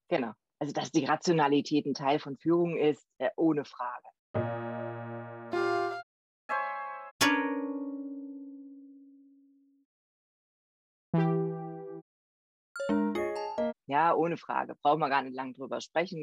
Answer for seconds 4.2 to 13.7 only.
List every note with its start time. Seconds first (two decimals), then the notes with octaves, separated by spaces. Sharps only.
4.34 A#2 D#5
5.53 F4 G4 F5
6.49 C5 C#5 E5 G#5
7.21 C#4 D4 A#4 B4 C#5 D5
11.14 E3 G4
12.76 C#5 F6
12.89 G#3 D4 A#4
13.15 F4 G#4 C#5 D#5 C7
13.36 G#5 A5
13.58 A#3 D#5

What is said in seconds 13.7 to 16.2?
Ja, ohne Frage. Brauchen wir gar nicht lang drüber sprechen.